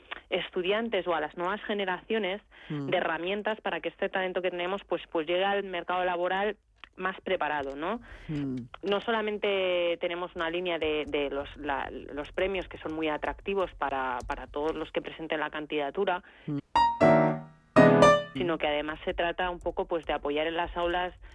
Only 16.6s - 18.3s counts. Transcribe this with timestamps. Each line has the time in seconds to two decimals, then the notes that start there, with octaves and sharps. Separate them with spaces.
16.76 A#5
17.00 D#3 F#3 A#3 D4 E5
17.76 C3 E3 G#3 B3 D4 D#5
18.02 D5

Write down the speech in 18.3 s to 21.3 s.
sino que además se trata un poco pues de apoyar en las aulas